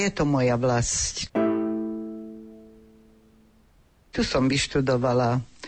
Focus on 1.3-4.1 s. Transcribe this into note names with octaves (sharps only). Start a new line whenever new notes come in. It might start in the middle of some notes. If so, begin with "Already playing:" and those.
A3 E4 G4 E5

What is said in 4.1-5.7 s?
Tu som vyštudovala,